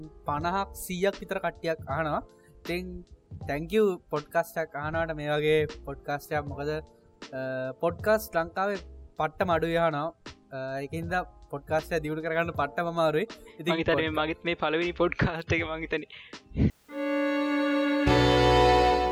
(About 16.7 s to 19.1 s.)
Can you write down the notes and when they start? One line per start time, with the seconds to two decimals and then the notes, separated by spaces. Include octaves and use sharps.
16.93 D4 C#5
18.06 B1 F#4 A4 B4